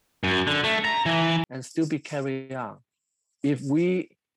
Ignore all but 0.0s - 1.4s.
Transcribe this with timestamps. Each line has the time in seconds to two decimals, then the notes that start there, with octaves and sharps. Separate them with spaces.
0.24 F#2
0.47 D3
0.64 A3
0.85 A#5
1.06 E3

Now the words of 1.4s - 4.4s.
and still be carried on. If we